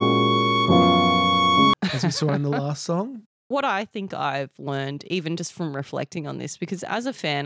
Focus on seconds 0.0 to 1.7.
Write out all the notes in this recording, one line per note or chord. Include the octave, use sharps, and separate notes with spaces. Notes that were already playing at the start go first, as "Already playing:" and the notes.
Already playing: A#2 G#3 C#4 F#4 C#6
F#2 F3 B3 F4 C#6
C#3 G#3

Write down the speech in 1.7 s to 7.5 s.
as we saw in the last song. What I think I've learned, even just from reflecting on this, because as a fan,